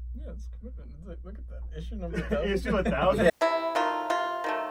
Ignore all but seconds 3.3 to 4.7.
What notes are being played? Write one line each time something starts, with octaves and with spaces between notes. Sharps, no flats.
C3 E4
D#3 F#3 A3 F4
C3 F4
D#3 F#3 A3